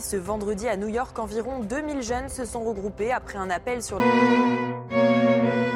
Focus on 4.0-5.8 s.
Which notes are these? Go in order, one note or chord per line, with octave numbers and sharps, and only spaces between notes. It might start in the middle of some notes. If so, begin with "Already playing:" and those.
Already playing: B2 A#3 B4
B2 A#3 C#5
B4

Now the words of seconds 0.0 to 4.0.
Ce vendredi à New York, environ 2000 jeunes se sont regroupés après un appel sur